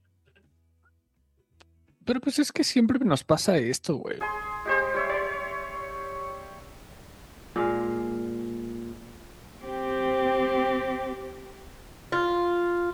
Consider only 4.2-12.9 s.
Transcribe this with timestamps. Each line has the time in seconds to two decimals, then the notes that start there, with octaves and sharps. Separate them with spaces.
4.21 G#4 G#5 C6
4.66 G#3 G4 C5
4.94 G3 C#5 E5
5.09 C#5 C6
7.56 A#2 G#3 F5
9.64 C4 G4
12.12 F4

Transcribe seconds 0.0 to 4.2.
Pero pues es que siempre nos pasa esto, güey.